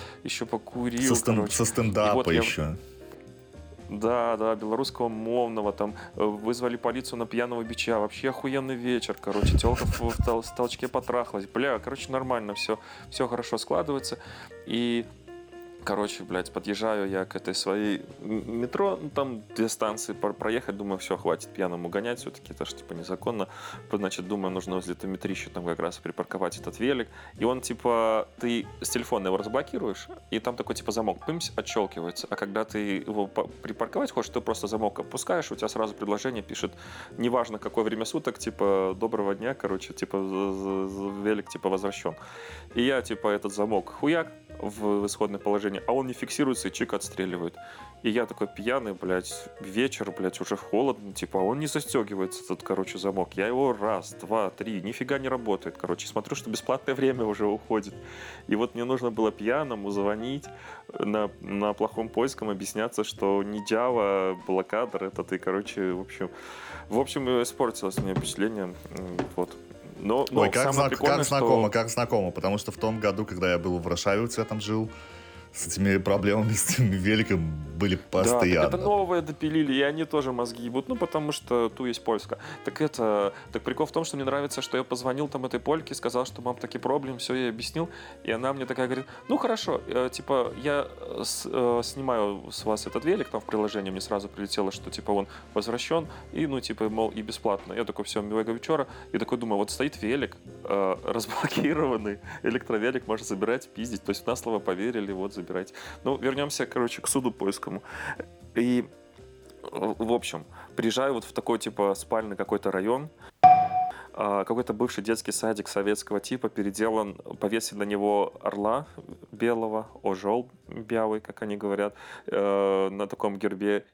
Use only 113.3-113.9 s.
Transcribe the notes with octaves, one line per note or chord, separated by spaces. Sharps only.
F#5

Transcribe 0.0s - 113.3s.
Еще покурил, со, стен, со стендапа вот еще. Я, да, да, белорусского мовного, там э, вызвали полицию на пьяного бича, вообще охуенный вечер, короче, телка в, в, в толчке потрахалась, бля, короче, нормально, все, все хорошо складывается, и Короче, блядь, подъезжаю я к этой своей метро, ну, там две станции проехать, думаю, все, хватит пьяному гонять, все-таки это же, типа, незаконно. Значит, думаю, нужно возле метрища там как раз припарковать этот велик. И он, типа, ты с телефона его разблокируешь, и там такой, типа, замок, пымсь, отщелкивается. А когда ты его припарковать хочешь, ты просто замок опускаешь, у тебя сразу предложение пишет, неважно, какое время суток, типа, доброго дня, короче, типа, велик, типа, возвращен. И я, типа, этот замок хуяк, в исходное положение, а он не фиксируется и чик отстреливает. И я такой пьяный, блядь, вечер, блядь, уже холодно, типа, а он не застегивается, этот, короче, замок. Я его раз, два, три, нифига не работает, короче. Смотрю, что бесплатное время уже уходит. И вот мне нужно было пьяному звонить на, на плохом поиском, объясняться, что не Java, блокадер этот, и, короче, в общем, в общем, испортилось мне впечатление, вот. Но, но Ой, как, знак, как знакомо, что... как знакомо, потому что в том году, когда я был в Варшаве, у тебя там жил, с этими проблемами, с этим великом были постоянно. Да, это новое допилили, и они тоже мозги ебут, ну, потому что ту есть польска. Так это, так прикол в том, что мне нравится, что я позвонил там этой польке, сказал, что мам такие проблемы, все, я объяснил, и она мне такая говорит, ну, хорошо, э, типа, я с, э, снимаю с вас этот велик, там в приложении мне сразу прилетело, что, типа, он возвращен, и, ну, типа, мол, и бесплатно. Я такой, все, милого вечера, и такой думаю, вот стоит велик, э, разблокированный, электровелик, можно забирать, пиздить, то есть на слово поверили, вот, забирать забирать. Ну, вернемся, короче, к суду поискому. И в общем, приезжаю вот в такой, типа, спальный какой-то район,